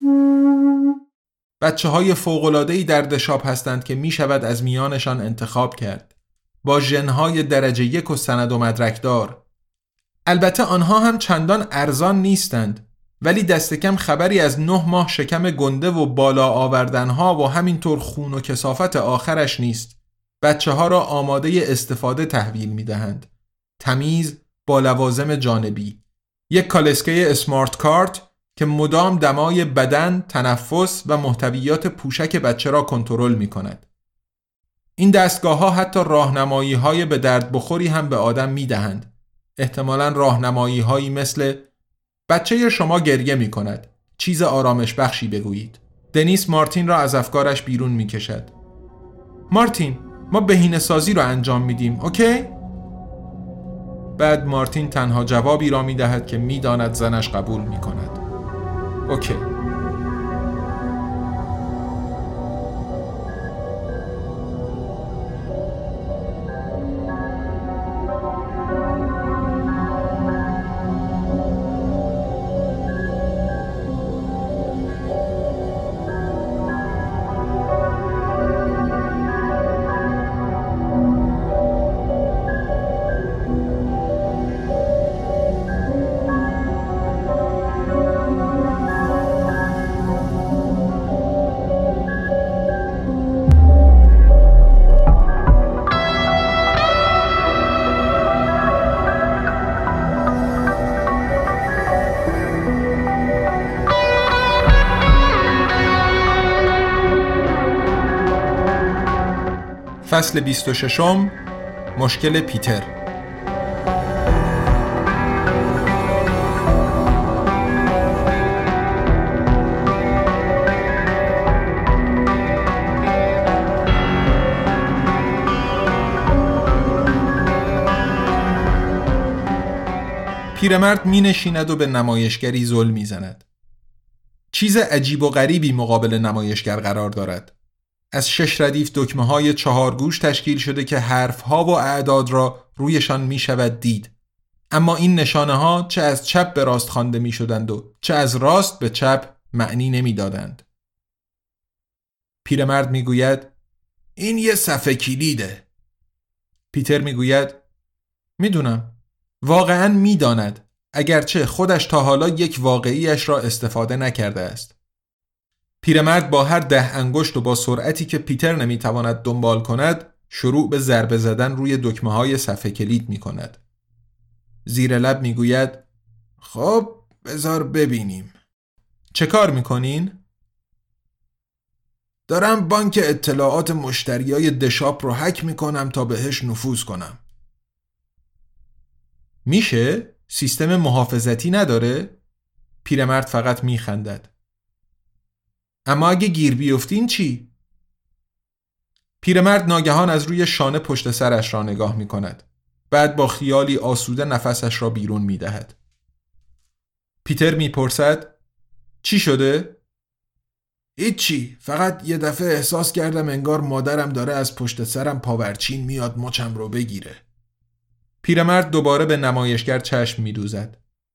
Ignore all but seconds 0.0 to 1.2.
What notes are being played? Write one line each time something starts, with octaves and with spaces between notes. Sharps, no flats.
C#4